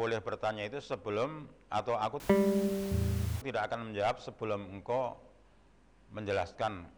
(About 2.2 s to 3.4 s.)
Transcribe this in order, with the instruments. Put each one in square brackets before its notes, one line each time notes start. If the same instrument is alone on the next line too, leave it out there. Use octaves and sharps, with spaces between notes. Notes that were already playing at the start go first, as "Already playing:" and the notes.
[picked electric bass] G3 [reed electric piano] G#3
[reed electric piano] E2 A2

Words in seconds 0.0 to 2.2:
boleh bertanya itu sebelum atau aku